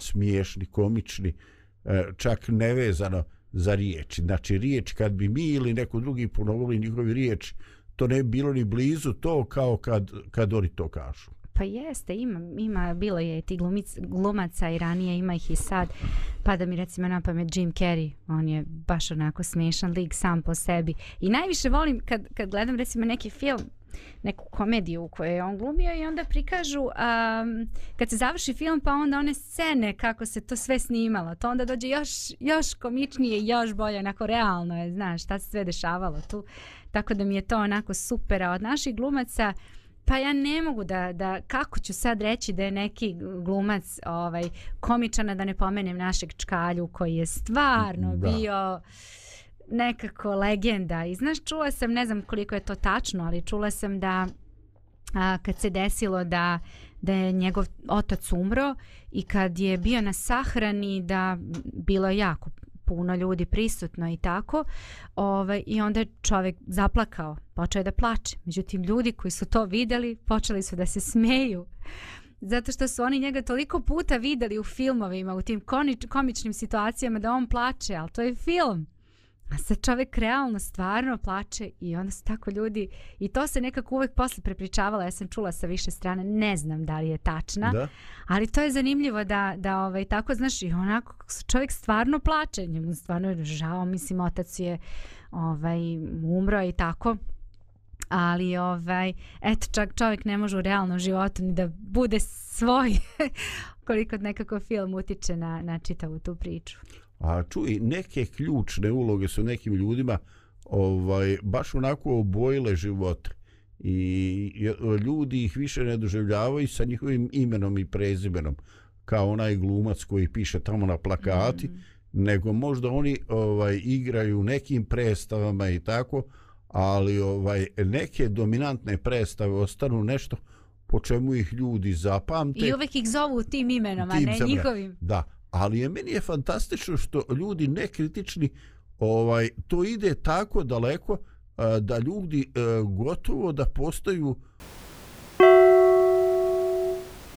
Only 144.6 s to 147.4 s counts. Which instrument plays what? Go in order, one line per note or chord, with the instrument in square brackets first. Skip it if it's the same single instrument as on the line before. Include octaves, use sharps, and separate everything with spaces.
[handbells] F#4 E5